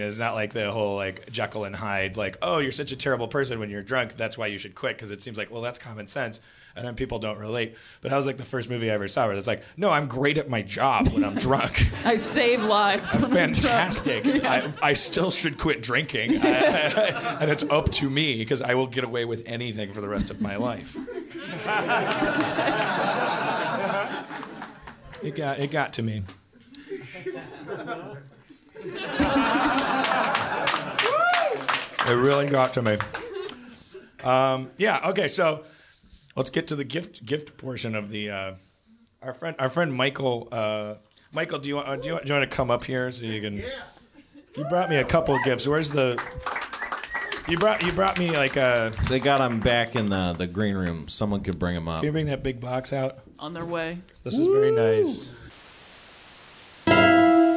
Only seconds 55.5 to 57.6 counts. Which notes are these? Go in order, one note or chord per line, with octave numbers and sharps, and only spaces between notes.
E4 F5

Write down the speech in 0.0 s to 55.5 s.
It's not like the whole like Jekyll and Hyde, like oh you're such a terrible person when you're drunk. That's why you should quit because it seems like well that's common sense, and then people don't relate. But that was like the first movie I ever saw where it's like no I'm great at my job when I'm drunk. I save lives. when I'm drunk. Fantastic. I, I still should quit drinking, I- and it's up to me because I will get away with anything for the rest of my life. It got it got to me. It really got to me. Um, yeah. Okay. So let's get to the gift gift portion of the. Uh, our friend, our friend Michael. Uh, Michael, do you want uh, do you, want- do you want to come up here so you can? Yeah. You brought me a couple of gifts. Where's the? You brought you brought me like a. They got them back in the, the green room. Someone could bring them up. Can you bring that big box out? on their way. This is very nice.